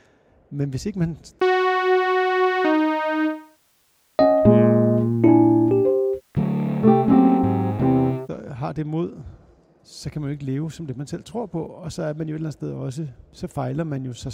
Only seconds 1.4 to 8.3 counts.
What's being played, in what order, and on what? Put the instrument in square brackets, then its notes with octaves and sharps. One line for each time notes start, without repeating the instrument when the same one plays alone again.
[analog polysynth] F#4
D#4
[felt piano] C#4 F#5 [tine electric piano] D#5
[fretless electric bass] A#2 [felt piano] G#3
[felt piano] D4 G#5 [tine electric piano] E4
[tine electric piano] G4
[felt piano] C5
[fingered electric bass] D3 F#3 A3
[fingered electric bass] C3 [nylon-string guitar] A3 G4
[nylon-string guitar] F#3 C4 G4 [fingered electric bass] A#3 C#4
[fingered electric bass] G#2
[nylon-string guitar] E2 C4 G4 [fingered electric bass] C3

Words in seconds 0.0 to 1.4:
Men hvis ikke man